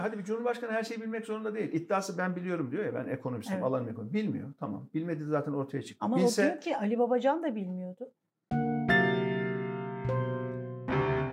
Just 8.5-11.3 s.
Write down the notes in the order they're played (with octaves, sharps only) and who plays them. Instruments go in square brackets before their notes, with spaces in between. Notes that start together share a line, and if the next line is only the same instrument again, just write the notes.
[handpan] D3 A#3 F#5
[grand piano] C3 F5 A6 [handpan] F#3 E4
[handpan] B2 C5
[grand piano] F#1 D2 C3 [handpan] C4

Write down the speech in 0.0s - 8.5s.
Hadi bir cumhurbaşkanı her şeyi bilmek zorunda değil. İddiası ben biliyorum diyor ya ben ekonomistim, evet. alanım ekonomi. Bilmiyor. Tamam. Bilmediği zaten ortaya çıktı. Ama Bilse... o diyor ki Ali Babacan da bilmiyordu.